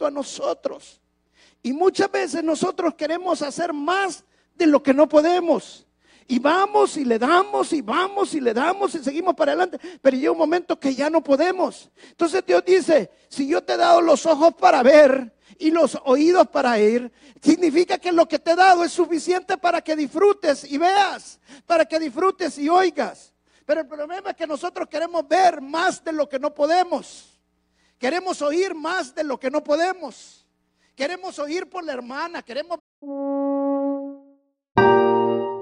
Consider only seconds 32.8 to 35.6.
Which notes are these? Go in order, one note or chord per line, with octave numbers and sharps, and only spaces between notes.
C#4
A#2 G4 A#5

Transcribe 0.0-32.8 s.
a nosotros. Y muchas veces nosotros queremos hacer más de lo que no podemos. Y vamos y le damos y vamos y le damos y seguimos para adelante. Pero llega un momento que ya no podemos. Entonces Dios dice, si yo te he dado los ojos para ver y los oídos para ir, significa que lo que te he dado es suficiente para que disfrutes y veas, para que disfrutes y oigas. Pero el problema es que nosotros queremos ver más de lo que no podemos. Queremos oír más de lo que no podemos. Queremos oír por la hermana, queremos